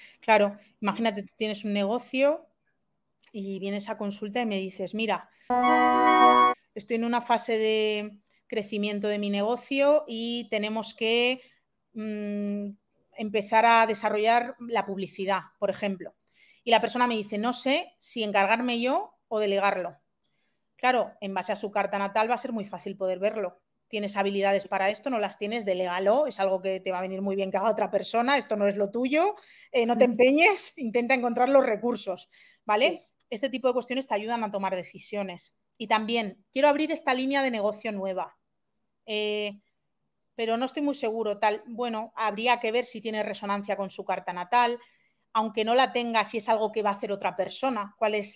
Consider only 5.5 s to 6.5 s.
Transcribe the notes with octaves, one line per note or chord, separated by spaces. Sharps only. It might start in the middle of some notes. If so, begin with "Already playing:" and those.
Already playing: B3
C#6
D#4 B5
F#4
C#6
B3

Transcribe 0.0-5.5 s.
Claro, imagínate, tú tienes un negocio y vienes a consulta y me dices, mira,